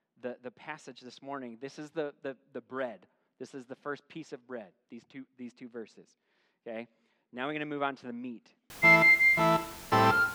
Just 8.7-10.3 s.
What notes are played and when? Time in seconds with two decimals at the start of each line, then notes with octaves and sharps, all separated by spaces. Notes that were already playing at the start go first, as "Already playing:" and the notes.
8.83 E3 A3 E4 C7
9.01 C7
9.19 C7
9.37 E3 A3 E4
9.92 A2 G3 C4 E4 A4 E6
10.10 F6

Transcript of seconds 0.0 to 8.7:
the, the passage this morning. This is the, the, the bread. This is the first piece of bread, these two, these two verses. Okay? Now we're going to move on to the meat.